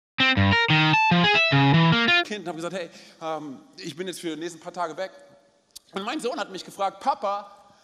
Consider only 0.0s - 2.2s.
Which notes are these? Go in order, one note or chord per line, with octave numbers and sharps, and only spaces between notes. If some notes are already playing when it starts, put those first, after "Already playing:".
C4
G2
A#4
D#3
A5
F3
G#4
E5
C#3
E3
A#3
F4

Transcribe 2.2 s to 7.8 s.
Kind und habe gesagt, hey, ähm, ich bin jetzt für die nächsten paar Tage weg. Und mein Sohn hat mich gefragt, Papa,